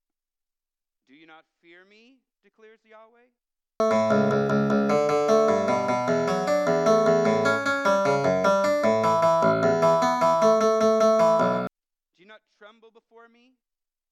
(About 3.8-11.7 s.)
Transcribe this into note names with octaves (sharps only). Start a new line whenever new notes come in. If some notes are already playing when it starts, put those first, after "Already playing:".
Already playing: A3
A2
C#2
C#2
C#2
C#2
D3
D3
A3
G2
B2
B2
E2
F#3
D4
E2
A3
E2
A2
C#4
C#4
G3
C#3
F#2
G3
D4
A2
E3
E3
A1
E2
E3
B3
E3
A3
A3
A3
A3
E3
B1